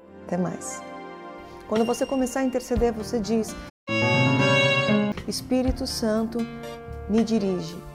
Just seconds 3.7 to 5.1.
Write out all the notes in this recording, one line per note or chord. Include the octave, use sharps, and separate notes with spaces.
A2 C#5
B2
C3
C#3
G3 C#5
G#3